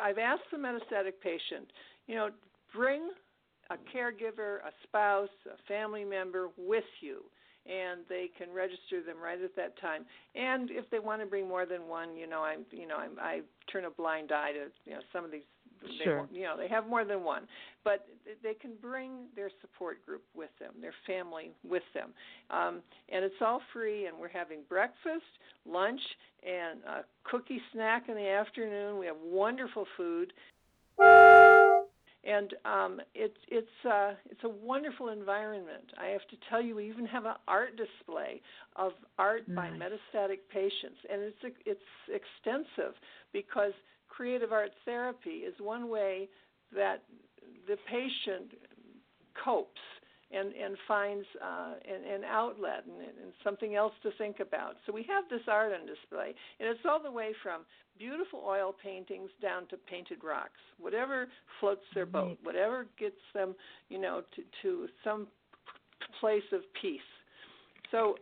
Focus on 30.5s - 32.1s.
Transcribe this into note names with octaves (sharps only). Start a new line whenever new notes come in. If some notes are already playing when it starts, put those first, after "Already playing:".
G4 A4 F5